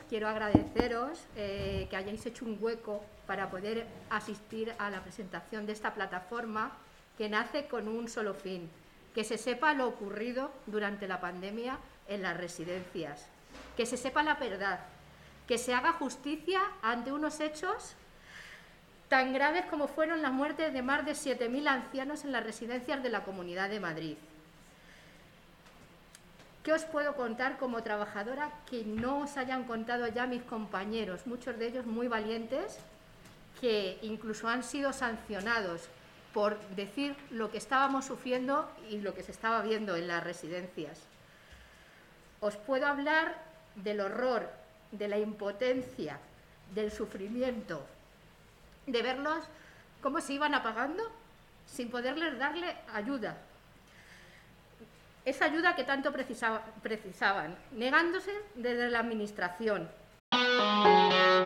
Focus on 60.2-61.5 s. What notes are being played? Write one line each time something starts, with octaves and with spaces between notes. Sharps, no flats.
B3
G#3
F#3 G#4
F#3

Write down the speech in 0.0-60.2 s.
Quiero agradeceros eh, que hayáis hecho un hueco para poder asistir a la presentación de esta plataforma que nace con un solo fin, que se sepa lo ocurrido durante la pandemia en las residencias, que se sepa la verdad, que se haga justicia ante unos hechos tan graves como fueron las muertes de más de 7.000 ancianos en las residencias de la Comunidad de Madrid. ¿Qué os puedo contar como trabajadora que no os hayan contado ya mis compañeros, muchos de ellos muy valientes, que incluso han sido sancionados por decir lo que estábamos sufriendo y lo que se estaba viendo en las residencias? Os puedo hablar del horror, de la impotencia, del sufrimiento, de verlos cómo se iban apagando sin poderles darle ayuda, esa ayuda que tanto precisaban, negándose desde la Administración